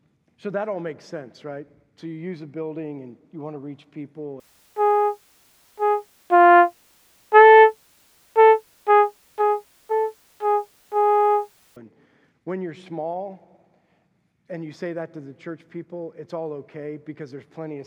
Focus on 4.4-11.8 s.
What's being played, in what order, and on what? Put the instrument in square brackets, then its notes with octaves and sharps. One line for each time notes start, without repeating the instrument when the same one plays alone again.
[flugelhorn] G#4
G#4
F4
A4
A4
G#4
G#4
A4
G#4
G#4